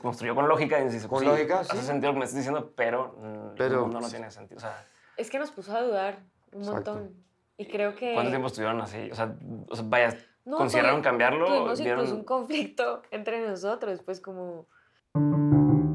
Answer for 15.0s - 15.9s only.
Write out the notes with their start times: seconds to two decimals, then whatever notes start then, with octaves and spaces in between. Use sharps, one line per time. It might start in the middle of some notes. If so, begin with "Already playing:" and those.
15.15 D3
15.32 D3
15.51 D2
15.69 D#2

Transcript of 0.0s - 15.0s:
construyó con lógica. Y con sí, lógica, Hace sentido lo que me estás diciendo, pero, mm, pero no, no tiene sentido. O sea, es que nos puso a dudar un montón. Y creo que... ¿Cuánto tiempo estuvieron así? O sea, o sea vaya, ¿consideraron cambiarlo? Tuvimos incluso un conflicto entre nosotros, pues como